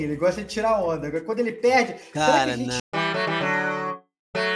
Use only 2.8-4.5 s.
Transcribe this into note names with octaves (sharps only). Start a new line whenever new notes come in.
E3 G3
F#3 A3
E3 G3
D3 F#3
F#3 A3